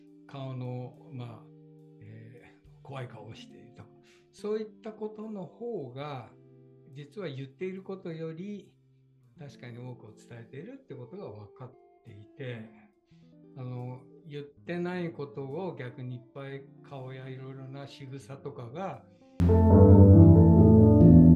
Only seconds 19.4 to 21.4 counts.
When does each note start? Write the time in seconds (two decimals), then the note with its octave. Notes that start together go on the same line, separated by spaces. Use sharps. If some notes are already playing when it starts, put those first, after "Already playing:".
Already playing: F2
19.49 A3
19.70 G2
19.92 G2
20.13 E3
20.35 A3
20.57 A2
20.78 D4
21.00 E2 F3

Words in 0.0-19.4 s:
顔のまあ、えー、怖い顔をしているとかそういったことの方が実は言っていることより確かに多くを伝えているってことが分かっていてあの言ってないことを逆にいっぱい顔やいろいろな仕草とかが